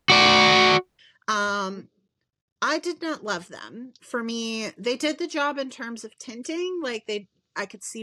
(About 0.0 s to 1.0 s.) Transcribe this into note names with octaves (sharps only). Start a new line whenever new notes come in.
F#4 D5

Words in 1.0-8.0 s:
Um i did not love them. For me they did the job in terms of tinting like they i could see